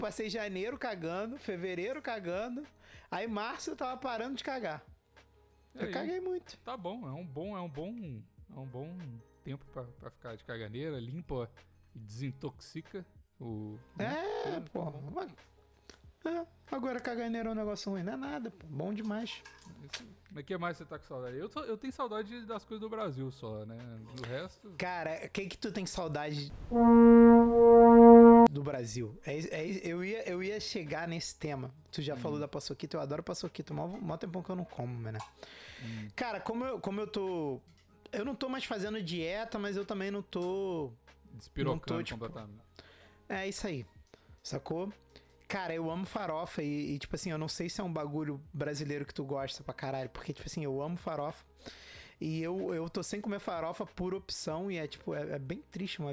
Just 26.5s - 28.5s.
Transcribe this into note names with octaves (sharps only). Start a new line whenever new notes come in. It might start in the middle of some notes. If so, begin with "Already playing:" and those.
A#3
A#3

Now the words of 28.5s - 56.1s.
do Brasil? É, é- eu, ia, eu ia chegar nesse tema. Tu já Hum. falou da paçoquita, eu adoro paçoquita. Mó, mó tempão que eu não como, mano. Hum. Cara, como eu, como eu tô... Eu não tô mais fazendo dieta, mas eu também não tô... Despirocando Não tô, tipo, completamente. É isso aí. Sacou? Cara, eu amo farofa e, e, tipo assim, eu não sei se é um bagulho brasileiro que tu gosta pra caralho, porque, tipo assim, eu amo farofa. E eu, eu tô sem comer farofa por opção e é, tipo, é, é bem triste uma